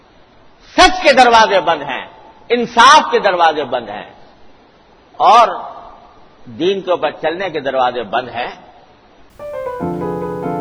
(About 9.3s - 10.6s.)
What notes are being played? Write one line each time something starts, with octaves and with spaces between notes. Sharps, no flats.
D5
C5
B4
F1 F2 D3 F3 F4 A4
G#4 B4
G#4 B4
D3 F3 F4 A4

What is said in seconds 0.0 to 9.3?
سچ کے دروازے بند ہیں، انصاف کے دروازے بند ہیں، اور دین کے اوپر چلنے کے دروازے بند ہیں۔